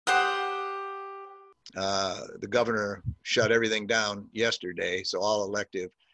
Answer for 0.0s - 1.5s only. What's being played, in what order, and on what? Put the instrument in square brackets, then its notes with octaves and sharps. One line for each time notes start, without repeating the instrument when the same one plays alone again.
[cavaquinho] G4 C5 F#5 D#6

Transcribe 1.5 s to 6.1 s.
uh, the governor shut everything down yesterday, so all elective